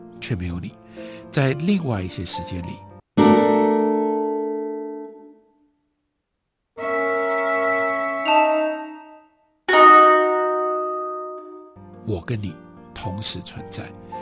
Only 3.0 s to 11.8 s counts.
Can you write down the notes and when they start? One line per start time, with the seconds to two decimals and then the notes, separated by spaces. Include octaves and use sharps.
3.17 A3 D4 F#4 A#4
6.78 C#4 A#4 E5
8.26 D#4 A5 F7
9.69 D#4 F#4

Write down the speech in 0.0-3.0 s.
却没有你；在另外一些时间里。